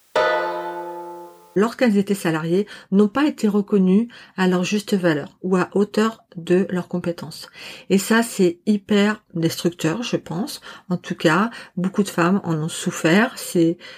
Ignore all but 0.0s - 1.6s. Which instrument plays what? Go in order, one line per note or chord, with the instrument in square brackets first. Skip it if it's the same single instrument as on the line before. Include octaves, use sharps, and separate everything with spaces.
[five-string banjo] F3 A4 B4 D#5